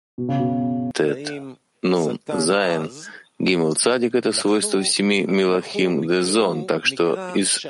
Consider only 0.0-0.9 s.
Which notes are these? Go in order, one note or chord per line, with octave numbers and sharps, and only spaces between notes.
B2
C#3
B2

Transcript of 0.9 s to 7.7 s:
Тет, ну, Зайн, Гимл Цадик— это свойство семи Милахим Дезон, так что из